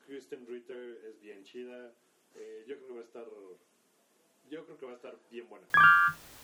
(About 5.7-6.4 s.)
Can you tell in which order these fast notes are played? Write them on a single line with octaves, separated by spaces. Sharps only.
G#6 D6 G6 F6